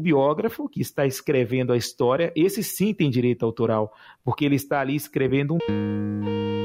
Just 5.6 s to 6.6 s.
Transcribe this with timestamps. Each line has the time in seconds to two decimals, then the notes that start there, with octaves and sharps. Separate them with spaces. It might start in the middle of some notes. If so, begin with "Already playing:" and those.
Already playing: A#4
5.68 G#2
6.23 A#4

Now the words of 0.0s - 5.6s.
biógrafo que está escrevendo a história, esse sim tem direito autoral, porque ele está ali escrevendo um